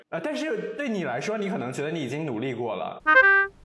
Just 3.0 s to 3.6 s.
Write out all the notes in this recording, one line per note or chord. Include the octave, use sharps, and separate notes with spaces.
D#4
C5
G4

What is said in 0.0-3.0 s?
呃，但是对你来说，你可能觉得你已经努力过了。